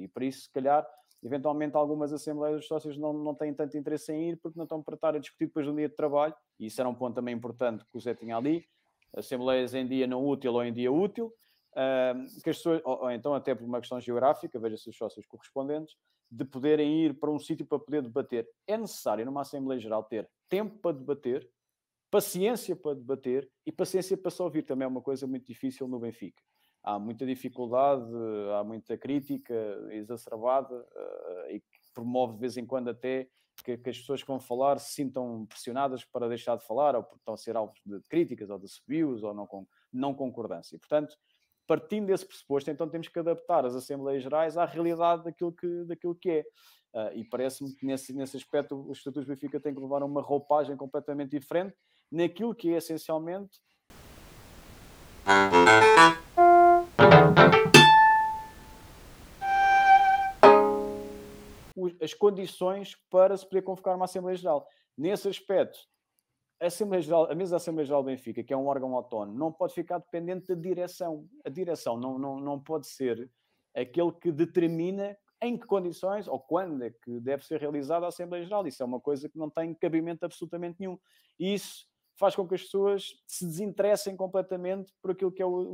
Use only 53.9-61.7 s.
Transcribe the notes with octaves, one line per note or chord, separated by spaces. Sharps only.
G2
F2
A2
A3
E3
F4
A#2 C#3 G3
E2 D3 D#3 B3 C5
F3 G3 A3 C4
G4 A4
A5
G5
G#3 C#4 D#4